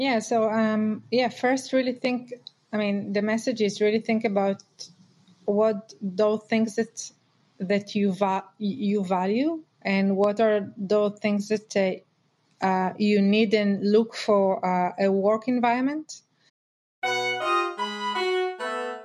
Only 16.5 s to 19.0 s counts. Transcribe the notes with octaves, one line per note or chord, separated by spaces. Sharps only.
B2 B4 F#5
F4 G4 D#5
G#3 B5
F#4
A3 B3 A4 B4 E5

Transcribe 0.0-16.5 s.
Yeah. So um, yeah, first really think. I mean, the message is really think about what those things that that you va- you value and what are those things that uh, uh, you need and look for uh, a work environment